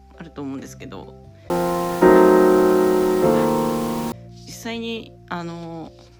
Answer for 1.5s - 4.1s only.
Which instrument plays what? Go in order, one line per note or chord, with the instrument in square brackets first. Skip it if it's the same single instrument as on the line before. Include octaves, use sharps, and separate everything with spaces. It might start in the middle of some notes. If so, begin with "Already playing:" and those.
Already playing: [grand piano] F3 C4 F4 A#4
F#3 A3 C4 D#4 A#4
D#3 A#3 F4 A4 C5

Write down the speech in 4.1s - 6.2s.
実際にあの